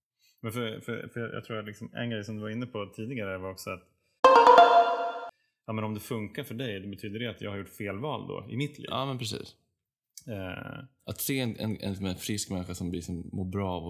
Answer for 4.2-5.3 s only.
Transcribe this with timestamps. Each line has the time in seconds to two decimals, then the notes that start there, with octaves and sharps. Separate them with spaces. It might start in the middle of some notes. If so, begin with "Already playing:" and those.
4.24 C5
4.35 A#4
4.47 B4
4.58 F5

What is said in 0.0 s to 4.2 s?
Men för, för, för jag tror att liksom, en grej som du var inne på tidigare var också att